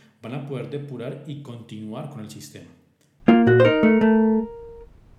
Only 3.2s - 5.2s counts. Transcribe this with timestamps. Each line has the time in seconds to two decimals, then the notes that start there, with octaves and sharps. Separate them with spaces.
3.28 A#3 F4
3.47 A#2 F#4
3.60 C5
3.65 D#4 A#4
3.83 A3
4.01 A3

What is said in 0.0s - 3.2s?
van a poder depurar y continuar con el sistema.